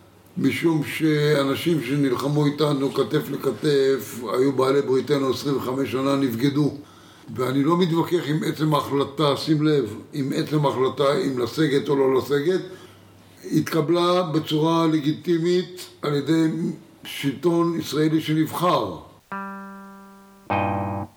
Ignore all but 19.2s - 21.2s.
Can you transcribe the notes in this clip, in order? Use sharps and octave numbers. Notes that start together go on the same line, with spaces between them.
G3
G2 A#2 D#4 E4 D#5 G5